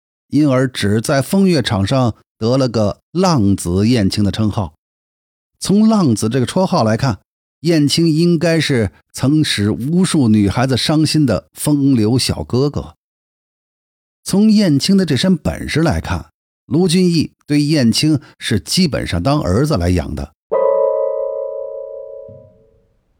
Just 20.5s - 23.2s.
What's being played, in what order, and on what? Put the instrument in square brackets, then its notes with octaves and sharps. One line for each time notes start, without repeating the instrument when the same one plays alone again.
[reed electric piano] A4 A#4 C5 C#5 D#5 B5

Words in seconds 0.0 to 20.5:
因而只在风月场上得了个“浪子燕青”的称号。从“浪子”这个绰号来看，燕青应该是曾使无数女孩子伤心的风流小哥哥。从燕青的这身本事来看，卢俊义对燕青是基本上当儿子来养的，